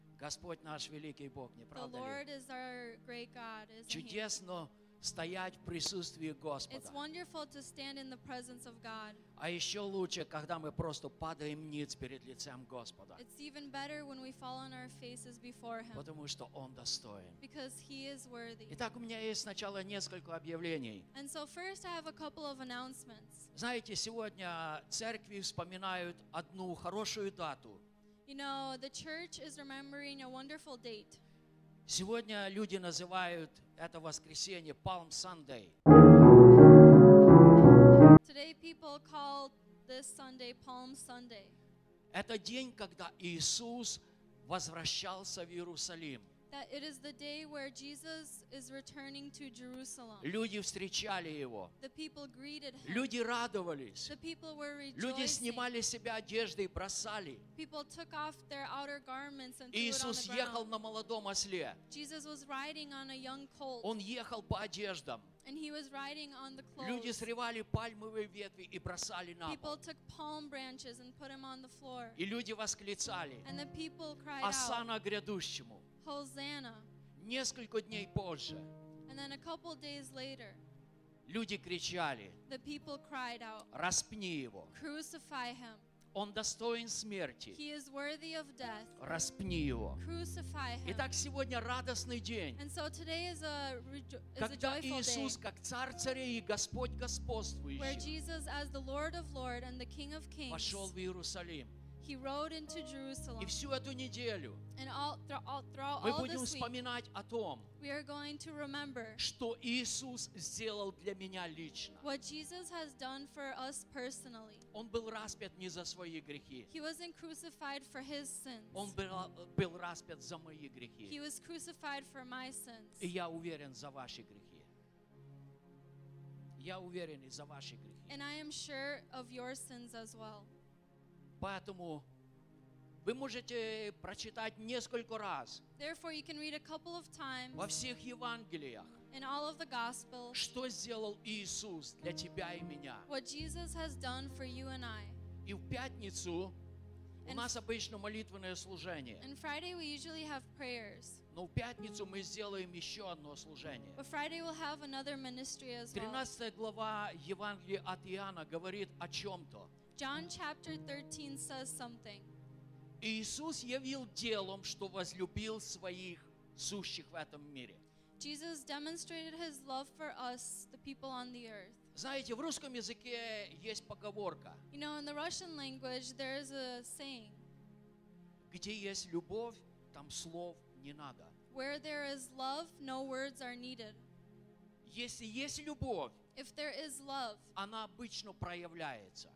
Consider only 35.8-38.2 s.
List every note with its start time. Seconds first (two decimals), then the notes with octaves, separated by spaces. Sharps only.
35.86 E2 D#3 A#3 C#4 G#4
36.22 C#2 B2 F#3
36.57 D#3 F#3 A#3 C#4
36.92 C#3 G#3 C#4 F#4
37.28 C#2 C#3 E3
37.63 C#2 B2 F#3 C#4
38.00 D#3 G#3 D#4